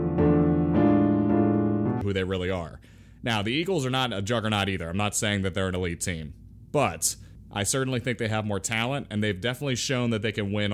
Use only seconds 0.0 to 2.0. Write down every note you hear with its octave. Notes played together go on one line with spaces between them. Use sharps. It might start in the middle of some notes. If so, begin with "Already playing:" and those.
Already playing: E2 D3 F3 A3 D4
E2 D3 F3 A3 D4
A2 G#3 D4 F4
A2 G#3 D4 F4
B2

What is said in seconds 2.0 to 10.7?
who they really are. Now, the Eagles are not a juggernaut either. I'm not saying that they're an elite team. But I certainly think they have more talent, and they've definitely shown that they can win